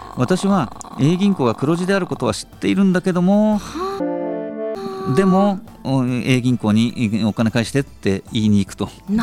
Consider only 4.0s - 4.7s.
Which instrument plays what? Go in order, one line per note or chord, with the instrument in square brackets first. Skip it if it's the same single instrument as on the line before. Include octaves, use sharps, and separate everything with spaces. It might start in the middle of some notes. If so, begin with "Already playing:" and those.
Already playing: [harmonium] F3 [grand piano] D4
[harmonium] A3
A3